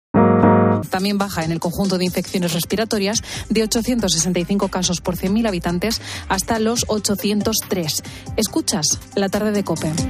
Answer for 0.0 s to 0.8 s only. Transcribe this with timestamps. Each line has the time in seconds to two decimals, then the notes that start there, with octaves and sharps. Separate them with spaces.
0.14 G#2 F#3 A#3
0.43 G#2 F#3 A#3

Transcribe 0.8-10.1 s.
También baja en el conjunto de infecciones respiratorias de 865 casos por 100.000 habitantes hasta los 803. Escuchas la tarde de Cope.